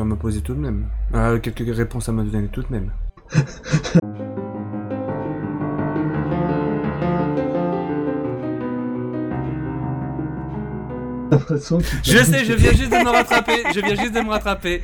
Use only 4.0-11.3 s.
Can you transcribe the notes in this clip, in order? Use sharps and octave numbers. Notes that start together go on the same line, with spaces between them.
G#2
C4
G3
G#2
G#2
C4
G1
D#3
G2
G1
G1
D#3
D2
F3
D3
G#3
D2
F3
D3
C4
F3
G4
D3
C4
B2
D#4
B3
B2
B2
D#4
C2
D#3
C3
C2
C2
D#3
C2
G#3
B2
B3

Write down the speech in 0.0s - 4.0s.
me poser tout de même. Euh, quelques réponses à me donner tout de même. J'ai